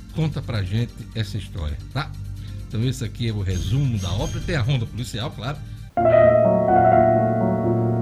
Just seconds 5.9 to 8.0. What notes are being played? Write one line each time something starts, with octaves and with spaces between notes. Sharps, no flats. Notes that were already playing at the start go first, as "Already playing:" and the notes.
A#2 F5
E5
D#5
A3 E5
F#3
A#2 F#5
F5
E5
A#2 F5
A3
F#3
A#2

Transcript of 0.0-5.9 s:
conta pra gente essa história, tá? Então esse aqui é o resumo da obra. Tem a ronda policial, claro.